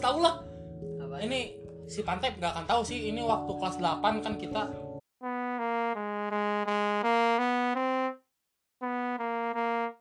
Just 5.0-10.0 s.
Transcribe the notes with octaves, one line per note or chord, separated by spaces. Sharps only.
B3
A#3
G#3
G#3
G#3
A#3
B3
C4
B3
A#3
A#3